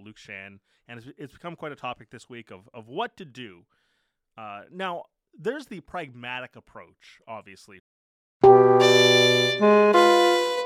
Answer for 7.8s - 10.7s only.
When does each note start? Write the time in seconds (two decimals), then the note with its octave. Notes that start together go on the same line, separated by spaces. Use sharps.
8.44 B2 G4
8.80 D5
9.61 G#3
9.94 F4 B4